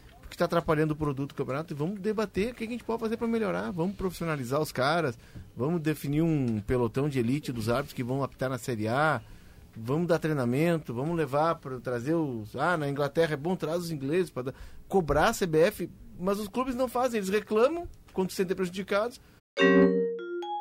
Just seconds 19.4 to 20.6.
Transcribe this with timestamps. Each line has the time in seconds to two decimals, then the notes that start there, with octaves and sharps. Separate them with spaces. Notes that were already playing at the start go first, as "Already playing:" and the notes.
19.57 F#3 C4 C#4 G4 A#4 C#5
19.82 A#4
20.19 F4
20.42 G#5